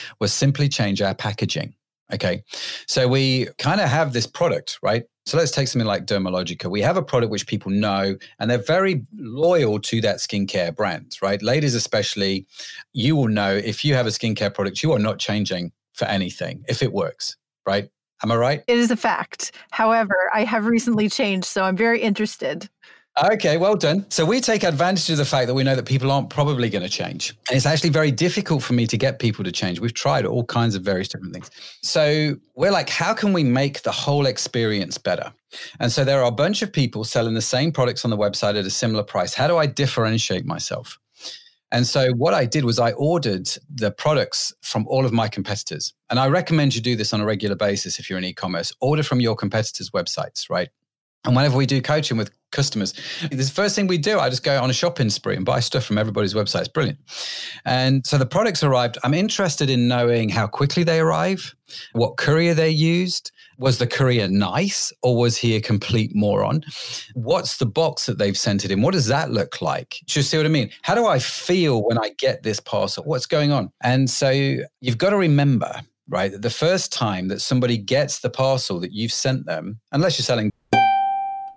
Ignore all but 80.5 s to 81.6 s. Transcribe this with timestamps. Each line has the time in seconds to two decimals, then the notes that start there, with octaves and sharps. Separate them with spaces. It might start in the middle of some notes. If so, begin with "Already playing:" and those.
80.73 G5